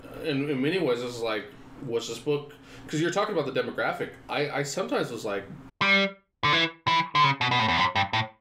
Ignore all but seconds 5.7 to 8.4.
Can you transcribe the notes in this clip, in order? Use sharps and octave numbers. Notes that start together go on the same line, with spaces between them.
G3
D3
E3
E3
D3
C#3
B2
B2
A2
E2
F#2
G2
A2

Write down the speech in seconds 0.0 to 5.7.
in, in many ways, it's like was this book because you're talking about the demographic. I I sometimes was like,